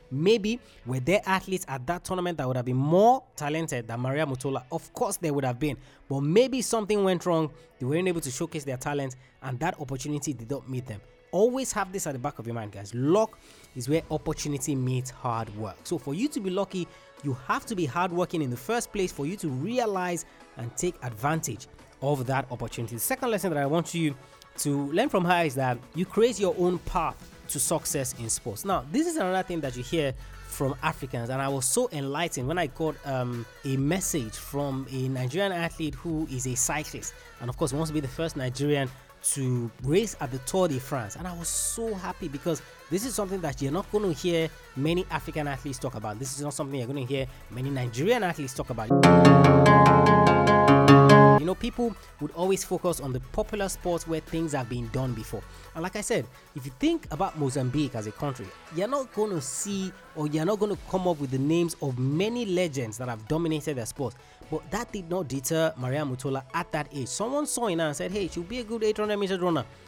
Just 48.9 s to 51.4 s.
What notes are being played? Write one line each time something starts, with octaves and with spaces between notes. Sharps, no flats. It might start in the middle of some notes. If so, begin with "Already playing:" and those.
Already playing: C#3 F3
F2
C#3
F2
G#3
F2
G#3
F3
G#3
C#3
C#3
G#3